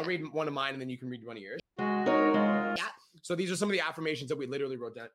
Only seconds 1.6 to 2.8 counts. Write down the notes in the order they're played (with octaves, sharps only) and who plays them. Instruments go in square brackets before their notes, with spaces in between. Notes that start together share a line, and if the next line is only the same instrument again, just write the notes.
[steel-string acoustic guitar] G#3 [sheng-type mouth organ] F#4
[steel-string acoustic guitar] D#4 A#4 C#5
[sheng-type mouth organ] F#4
[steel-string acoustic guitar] G#3 [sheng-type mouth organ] F4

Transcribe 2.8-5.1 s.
Yeah. So these are some of the affirmations that we literally wrote down.